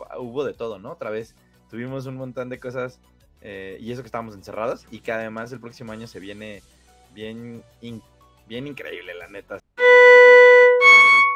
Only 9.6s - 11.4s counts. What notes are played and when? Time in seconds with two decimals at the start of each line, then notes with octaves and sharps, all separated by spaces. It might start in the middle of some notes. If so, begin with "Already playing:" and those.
9.80 B4
10.82 C#6